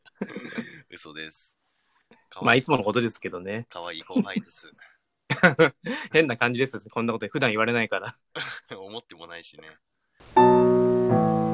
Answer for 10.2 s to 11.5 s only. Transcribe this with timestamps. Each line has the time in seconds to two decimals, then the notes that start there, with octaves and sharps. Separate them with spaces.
10.36 B2 F#3 A5
11.09 A2 E3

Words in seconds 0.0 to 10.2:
嘘です。かまあ、わいつものことですけどね。かわいい後輩です。変な感じです。こんなこと普段言われないから。思ってもないしね。